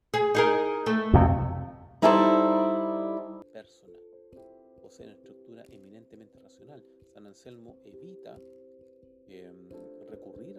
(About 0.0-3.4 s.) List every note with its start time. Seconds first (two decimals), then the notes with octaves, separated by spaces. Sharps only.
0.14 G#4
0.35 D#4 G#4 A#4
0.86 A3
1.14 F2 C3
2.02 G3 D#4 E4 A4 C5 D5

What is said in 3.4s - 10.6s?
personales. Posee una estructura eminentemente racional. San Anselmo evita em, recurrir